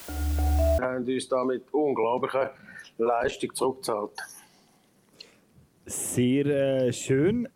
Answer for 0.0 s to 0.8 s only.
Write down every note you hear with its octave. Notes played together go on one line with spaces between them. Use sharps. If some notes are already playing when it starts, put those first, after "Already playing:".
D2
D2
E5